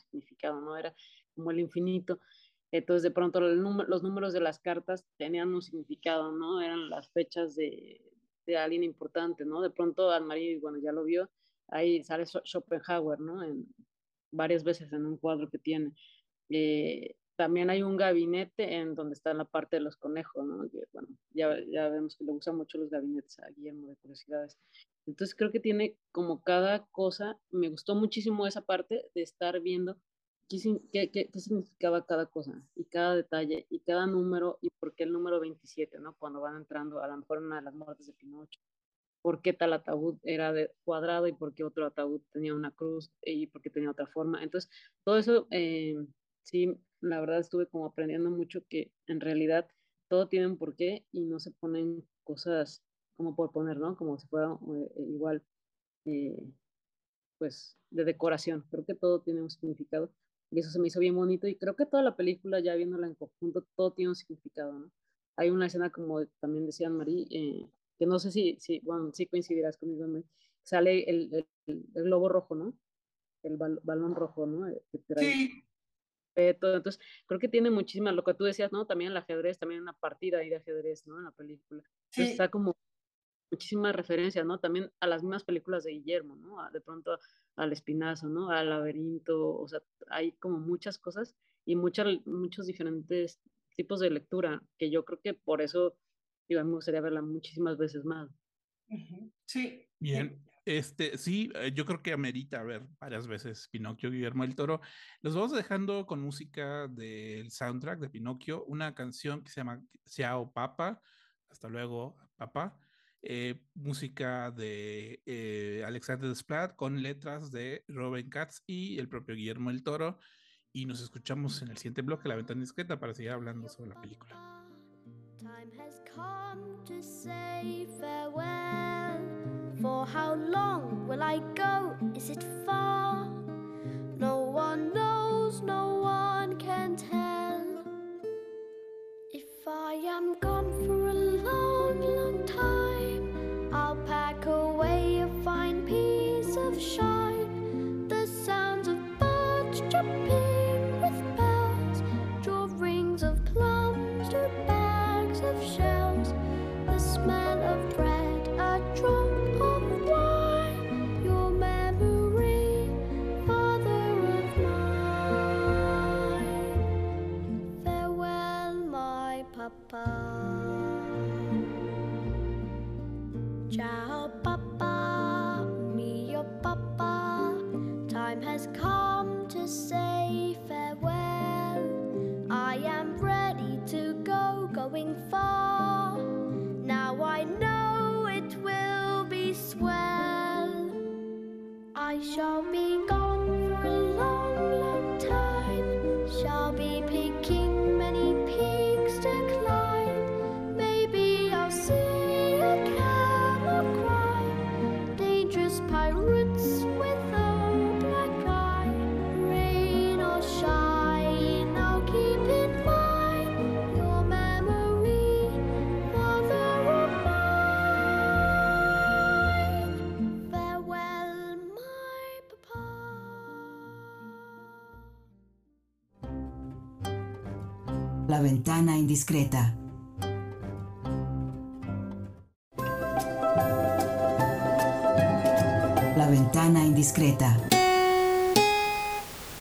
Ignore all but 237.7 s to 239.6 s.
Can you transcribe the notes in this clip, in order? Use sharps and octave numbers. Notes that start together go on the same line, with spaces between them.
F#4
G#4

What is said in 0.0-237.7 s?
significado, ¿no? Era como el infinito. Entonces, de pronto, los números de las cartas tenían un significado, ¿no? Eran las fechas de, de alguien importante, ¿no? De pronto, Anne-Marie, bueno, ya lo vio, ahí sale Schopenhauer, ¿no? En, varias veces en un cuadro que tiene. Eh, también hay un gabinete en donde está la parte de los conejos, ¿no? Que, bueno, ya, ya vemos que le gustan mucho los gabinetes a Guillermo de Curiosidades. Entonces creo que tiene como cada cosa, me gustó muchísimo esa parte de estar viendo qué, qué, qué, significaba cada cosa y cada detalle y cada número y por qué el número 27, ¿no? Cuando van entrando a lo mejor una de las muertes de Pinocho por qué tal ataúd era de cuadrado y por qué otro ataúd tenía una cruz y por qué tenía otra forma. Entonces, todo eso, eh, sí, la verdad estuve como aprendiendo mucho que en realidad todo tiene un porqué y no se ponen cosas como por poner, ¿no? Como si fuera eh, igual, eh, pues, de decoración. Creo que todo tiene un significado y eso se me hizo bien bonito y creo que toda la película, ya viéndola en conjunto, todo tiene un significado, ¿no? Hay una escena, como también decían Marí, que no sé si, si, bueno, coincidirás conmigo, sale el, el, globo rojo, ¿no? El balón rojo, ¿no? Eh, sí. entonces, creo que tiene muchísimas, lo que tú decías, ¿no? También el ajedrez, también una partida ahí de ajedrez, ¿no? En la película. Sí. está como muchísimas referencias, ¿no? También a las mismas películas de Guillermo, ¿no? de pronto al Espinazo, ¿no? Al laberinto, o sea, hay como muchas cosas y muchas, muchos diferentes tipos de lectura, que yo creo que por eso digo, me gustaría verla muchísimas veces más. Sí. Bien, este, sí, eh, yo creo que amerita ver varias veces Pinocchio Guillermo del Toro. Los vamos dejando con música del soundtrack de Pinocchio, una canción que se llama Xiao Papa, hasta luego, Papa, eh, música de eh, Alexander Desplat con letras de Robin Katz y el propio Guillermo del Toro. Y nos escuchamos en el siguiente bloque, La Ventana Discreta, para seguir hablando sobre la película. Time has come to say farewell. For how long will I go? Is it far? No one knows, no one can tell. If I am gone for a long, long time, I'll pack away a fine piece of shine. Ventana